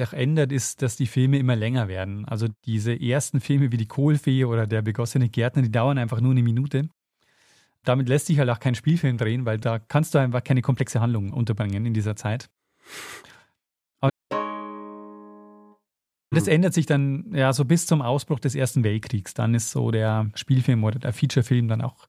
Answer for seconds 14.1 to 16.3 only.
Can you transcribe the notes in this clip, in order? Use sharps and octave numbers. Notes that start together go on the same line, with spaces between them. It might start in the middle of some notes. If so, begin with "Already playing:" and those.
G#3 D#4 C#5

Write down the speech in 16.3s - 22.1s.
mhm. das ändert sich dann ja so bis zum Ausbruch des Ersten Weltkriegs. Dann ist so der Spielfilm oder der Featurefilm dann auch